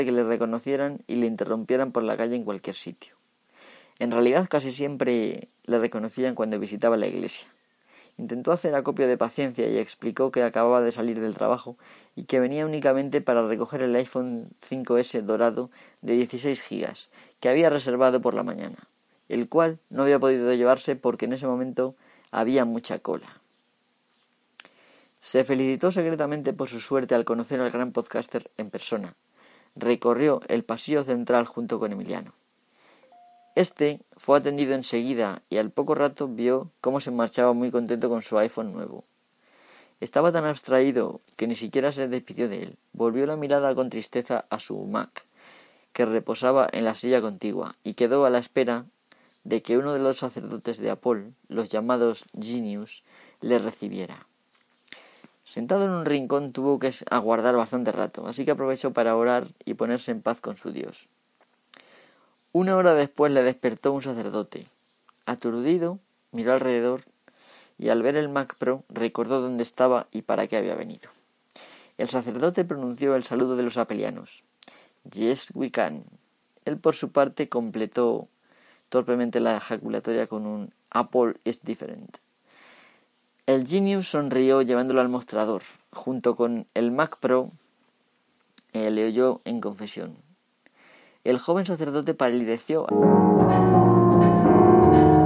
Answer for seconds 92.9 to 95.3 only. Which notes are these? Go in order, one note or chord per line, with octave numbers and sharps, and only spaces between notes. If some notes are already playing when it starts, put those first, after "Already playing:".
Already playing: G#2 F#3 A#3 D#4 G#4
G#2 F#3 A#3 D#4
A#1 A#2 F#3 F#4
A#1 A#2 F#3 F4
A#1 G#2 F3
A#1 G#2 F3 F#4
F1 D#2 D#3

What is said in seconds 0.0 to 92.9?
que le reconocieran y le interrumpieran por la calle en cualquier sitio. En realidad casi siempre le reconocían cuando visitaba la iglesia. Intentó hacer acopio de paciencia y explicó que acababa de salir del trabajo y que venía únicamente para recoger el iPhone 5S dorado de 16 gigas que había reservado por la mañana, el cual no había podido llevarse porque en ese momento había mucha cola. Se felicitó secretamente por su suerte al conocer al gran podcaster en persona. Recorrió el pasillo central junto con Emiliano. Este fue atendido enseguida y al poco rato vio cómo se marchaba muy contento con su iPhone nuevo. Estaba tan abstraído que ni siquiera se despidió de él. Volvió la mirada con tristeza a su Mac, que reposaba en la silla contigua, y quedó a la espera de que uno de los sacerdotes de Apol, los llamados Genius, le recibiera. Sentado en un rincón tuvo que aguardar bastante rato, así que aprovechó para orar y ponerse en paz con su Dios. Una hora después le despertó un sacerdote. Aturdido, miró alrededor y al ver el Mac Pro recordó dónde estaba y para qué había venido. El sacerdote pronunció el saludo de los apelianos. Yes, we can. Él por su parte completó torpemente la ejaculatoria con un Apple is different. El Genius sonrió llevándolo al mostrador. Junto con el Mac Pro eh, le oyó en confesión. El joven sacerdote palideció